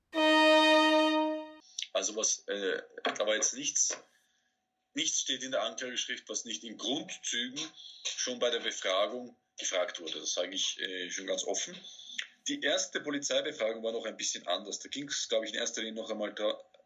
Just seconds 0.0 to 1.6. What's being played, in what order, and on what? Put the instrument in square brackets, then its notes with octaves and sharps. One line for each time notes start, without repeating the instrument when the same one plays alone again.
[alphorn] D#4 [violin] D#5 A#5